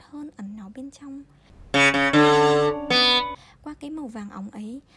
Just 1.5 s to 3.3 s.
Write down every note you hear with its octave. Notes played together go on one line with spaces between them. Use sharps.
C#3
C#3
D3
B3